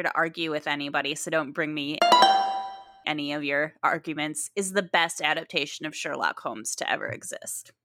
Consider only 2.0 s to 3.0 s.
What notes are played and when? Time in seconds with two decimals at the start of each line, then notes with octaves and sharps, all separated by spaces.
2.02 F5
2.12 B5
2.22 G5